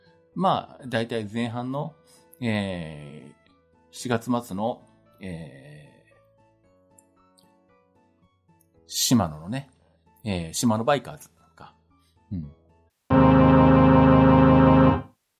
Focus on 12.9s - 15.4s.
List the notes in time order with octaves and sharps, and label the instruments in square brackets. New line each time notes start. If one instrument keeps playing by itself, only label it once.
[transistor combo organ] D#2 G#2 C3 C4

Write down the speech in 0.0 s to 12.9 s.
まあ、だいたい前半の、えー、4月末の、えー、島野のね、えー、島野バイカーズか。うん。